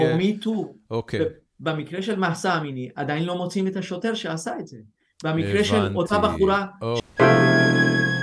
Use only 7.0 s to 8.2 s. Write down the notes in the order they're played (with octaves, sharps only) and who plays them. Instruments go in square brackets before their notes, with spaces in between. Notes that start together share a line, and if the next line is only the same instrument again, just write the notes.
[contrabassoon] E1 [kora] C3 F3 G5 [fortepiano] A3 F4 E5 [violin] G#6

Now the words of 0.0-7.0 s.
או אה, מי טו. אוקיי. במקרה של מחסה אמיני, עדיין לא מוצאים את השוטר שעשה את זה. במקרה הבנתי. של אותה בחורה אוקיי.